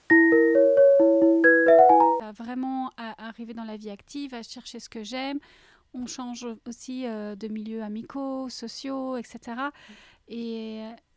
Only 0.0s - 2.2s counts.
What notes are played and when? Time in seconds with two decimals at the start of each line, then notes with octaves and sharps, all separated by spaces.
0.10 E4 A#6
0.32 A#4
0.55 C#5
0.77 C#5
0.99 E4
1.22 E4
1.44 B4 G#6
1.66 B4 E5
1.79 F#5
1.89 E4 G#5
2.00 A#5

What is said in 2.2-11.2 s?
à vraiment à, arriver dans la vie active, à chercher ce que j'aime. On change aussi euh, de milieux amicaux, sociaux, etc. Et,